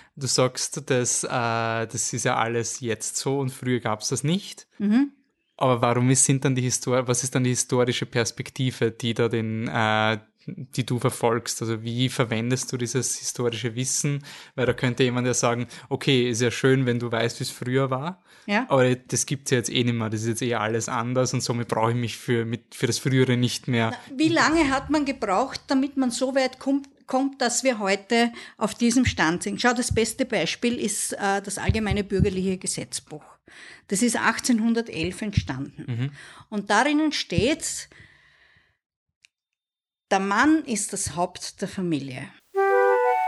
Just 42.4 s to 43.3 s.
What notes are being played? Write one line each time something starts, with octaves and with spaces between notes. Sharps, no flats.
G4
B4
A5
F#5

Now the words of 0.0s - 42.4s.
Du sagst, dass, äh, das ist ja alles jetzt so und früher gab es das nicht. Mhm. Aber warum ist, sind dann die Histor was ist dann die historische Perspektive, die da den, äh, die du verfolgst? Also wie verwendest du dieses historische Wissen? Weil da könnte jemand ja sagen, okay, ist ja schön, wenn du weißt, wie es früher war. Ja. Aber das gibt's ja jetzt eh nicht mehr. Das ist jetzt eh alles anders und somit brauche ich mich für, mit, für das Frühere nicht mehr. Wie lange hat man gebraucht, damit man so weit kommt, kommt, dass wir heute auf diesem Stand sind? Schau, das beste Beispiel ist äh, das allgemeine bürgerliche Gesetzbuch. Das ist 1811 entstanden. Mhm. Und darin steht, der Mann ist das Haupt der Familie.